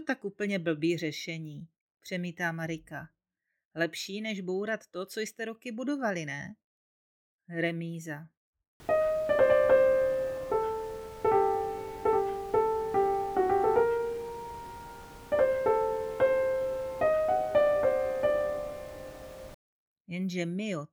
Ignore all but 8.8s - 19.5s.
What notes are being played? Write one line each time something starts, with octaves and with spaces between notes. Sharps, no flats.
D#5
D5
C5
D5
C5
A4
A4
G4
A4
G4
A4
G4
F#4
G4
A4
A#4
D5
C5
A4
C5
D#5
F#5
D5
C5
D5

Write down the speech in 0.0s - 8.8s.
tak úplně blbý řešení, přemítá Marika. Lepší, než bourat to, co jste roky budovali, ne? Remíza.